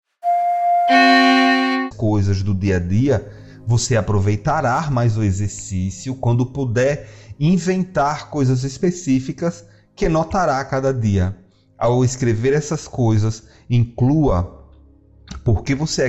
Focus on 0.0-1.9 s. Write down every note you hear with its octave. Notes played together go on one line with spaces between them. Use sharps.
F5
C4 F#4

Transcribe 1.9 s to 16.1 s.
coisas do dia a dia, você aproveitará mais o exercício quando puder inventar coisas específicas que notará a cada dia. Ao escrever essas coisas, inclua por que você é